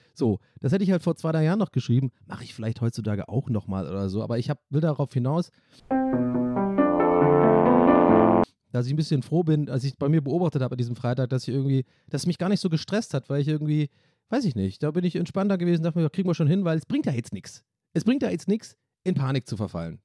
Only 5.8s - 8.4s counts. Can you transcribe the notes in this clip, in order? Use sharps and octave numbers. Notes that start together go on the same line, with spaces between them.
C4
B2
B2
G3
F2 D4
A4
D3
A3
B3
D4
A2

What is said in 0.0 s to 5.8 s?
So, das hätte ich halt vor zwei, drei Jahren noch geschrieben, mache ich vielleicht heutzutage auch nochmal oder so, aber ich hab, will darauf hinaus,